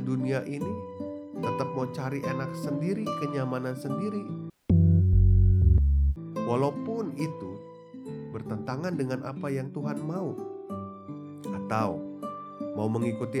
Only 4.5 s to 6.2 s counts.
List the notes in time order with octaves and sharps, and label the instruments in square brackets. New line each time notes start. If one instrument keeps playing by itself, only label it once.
[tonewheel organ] F#2 [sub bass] E3
[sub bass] F#1
C#2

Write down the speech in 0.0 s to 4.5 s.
dunia ini, tetap mau cari enak sendiri, kenyamanan sendiri,